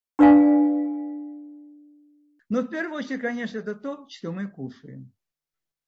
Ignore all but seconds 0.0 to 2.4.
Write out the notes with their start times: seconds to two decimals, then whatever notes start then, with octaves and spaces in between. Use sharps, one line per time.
0.19 D4 B4 D5 F5 G#5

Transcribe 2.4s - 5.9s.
Но в первую очередь, конечно, это то, что мы кушаем.